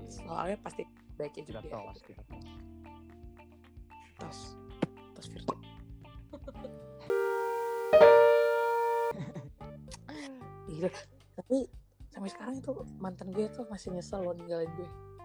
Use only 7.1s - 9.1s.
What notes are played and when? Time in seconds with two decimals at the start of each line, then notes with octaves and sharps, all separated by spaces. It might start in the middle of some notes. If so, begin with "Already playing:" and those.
Already playing: G4 A#4
7.93 D#5
8.01 A#4 D5